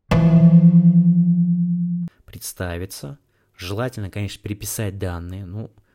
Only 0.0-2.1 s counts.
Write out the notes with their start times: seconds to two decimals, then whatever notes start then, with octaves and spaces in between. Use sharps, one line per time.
0.11 E3 F3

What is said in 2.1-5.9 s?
представиться, желательно, конечно, переписать данные, ну,